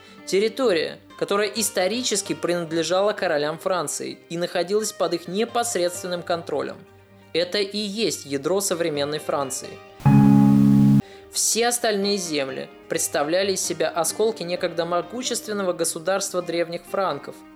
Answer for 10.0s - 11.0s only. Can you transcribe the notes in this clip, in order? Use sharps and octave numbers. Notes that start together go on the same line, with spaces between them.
C#3 G#3 C#4 G#5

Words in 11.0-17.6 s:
Все остальные земли представляли из себя осколки некогда могущественного государства древних франков,